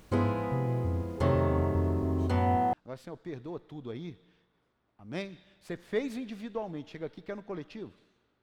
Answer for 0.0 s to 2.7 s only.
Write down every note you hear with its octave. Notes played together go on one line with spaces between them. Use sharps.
G2 F3 G#3 B3 E4 G#4
G#2
C3
B2
F2
F2 C3 D#3 F#3 A3
F2
E2
F2
F2
F2
F#2 A2 F#3 B3